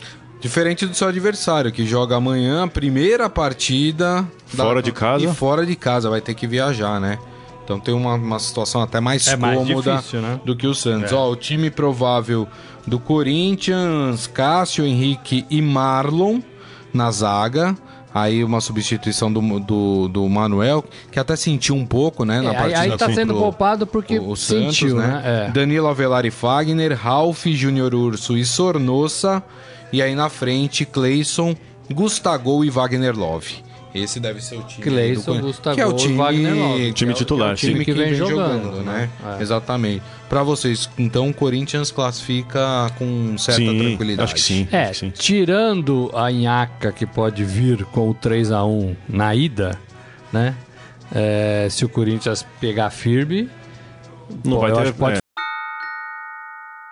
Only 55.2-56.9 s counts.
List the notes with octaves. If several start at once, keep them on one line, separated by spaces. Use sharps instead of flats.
A5 D#6 F6 F#6 A#6 C#7
F#6 A#6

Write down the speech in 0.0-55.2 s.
Diferente do seu adversário, que joga amanhã a primeira partida. Fora da... de casa? E fora de casa, vai ter que viajar, né? Então tem uma, uma situação até mais é cômoda mais difícil, né? do que o Santos. É. Ó, o time provável do Corinthians, Cássio, Henrique e Marlon na zaga. Aí uma substituição do, do, do Manuel, que até sentiu um pouco, né? Na é, partida aí tá sendo poupado porque o, o Santos, sentiu, né? né? É. Danilo Avelar e Fagner, Ralf, Júnior Urso e Sornossa. E aí na frente, Cleison, Gustavo e Wagner Love. Esse deve ser o time Cleison, do... Gustavo que é o time, Wagner Love, time é titular, é o time, que, que vem, vem jogando, jogando, né? É. Exatamente. Para vocês, então, o Corinthians classifica com certa sim, tranquilidade. Acho que sim. É, sim. tirando a Inhaca que pode vir com o 3 a 1 na ida, né? É, se o Corinthians pegar firme, não pô, vai ter, pode é.